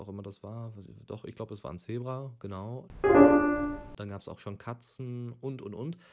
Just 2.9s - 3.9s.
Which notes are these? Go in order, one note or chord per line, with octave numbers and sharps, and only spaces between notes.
G#4
F4
D4